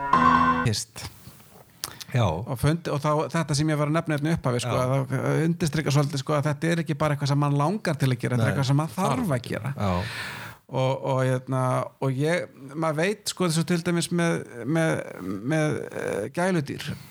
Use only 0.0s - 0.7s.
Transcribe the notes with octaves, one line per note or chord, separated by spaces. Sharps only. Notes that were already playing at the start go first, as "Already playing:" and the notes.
Already playing: C#3
E2 C6
C#6
C6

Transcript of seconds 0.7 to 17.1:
hist. Já, og, fundi, og þá, þetta sem ég var að nefna efni upphafi sko, Já. að það undistrykka svolítið sko, að þetta er ekki bara eitthvað sem mann langar til að gera þetta er Nei. eitthvað sem mann þarf að gera. Já, og, og, hérna, og ég maður veit sko þessu til dæmis með, með, með uh, gæludýr.